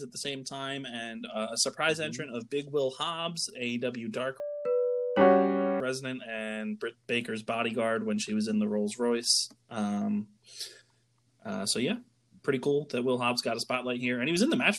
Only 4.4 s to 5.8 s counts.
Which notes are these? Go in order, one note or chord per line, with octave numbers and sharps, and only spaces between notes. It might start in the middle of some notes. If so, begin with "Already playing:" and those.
Already playing: D5
B4
G3 C#4 F#4 C#5